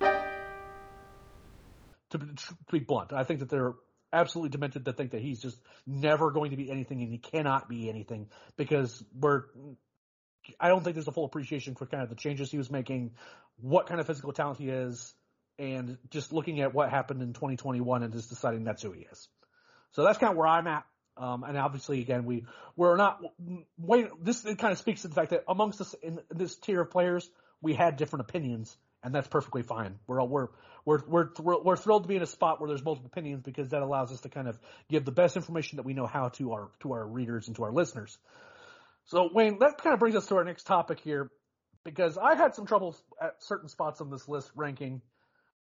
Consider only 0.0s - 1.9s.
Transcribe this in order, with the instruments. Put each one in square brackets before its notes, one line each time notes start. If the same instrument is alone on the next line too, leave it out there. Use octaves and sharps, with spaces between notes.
[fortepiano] G4 D5 D#5 G5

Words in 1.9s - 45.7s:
To, to be blunt, I think that they're absolutely demented to think that he's just never going to be anything and he cannot be anything because we're I don't think there's a full appreciation for kind of the changes he was making, what kind of physical talent he is, and just looking at what happened in 2021 and just deciding that's who he is. So that's kind of where I'm at. Um, and obviously, again, we we're not wait. This kind of speaks to the fact that amongst us in this tier of players, we had different opinions, and that's perfectly fine. We're all, we're we're we're we're thrilled to be in a spot where there's multiple opinions because that allows us to kind of give the best information that we know how to our to our readers and to our listeners. So Wayne, that kind of brings us to our next topic here, because I had some trouble at certain spots on this list ranking.